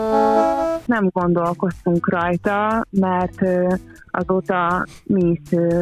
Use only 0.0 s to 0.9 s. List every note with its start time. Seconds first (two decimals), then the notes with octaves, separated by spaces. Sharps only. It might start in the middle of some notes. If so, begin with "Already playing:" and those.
Already playing: A3
0.12 C#4
0.35 E4
0.57 E4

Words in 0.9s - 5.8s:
nem gondolkoztunk rajta, mert azóta mi is